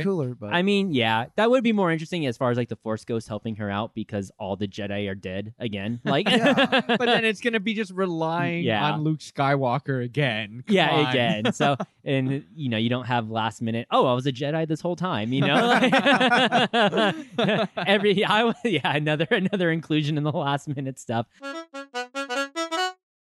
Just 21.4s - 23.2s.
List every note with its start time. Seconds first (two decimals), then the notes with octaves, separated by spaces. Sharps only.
21.43 C#4
21.53 E4
21.74 C#4
21.95 B3
22.16 C#4
22.30 B3
22.36 C#4
22.56 E4
22.71 E4
22.77 F#4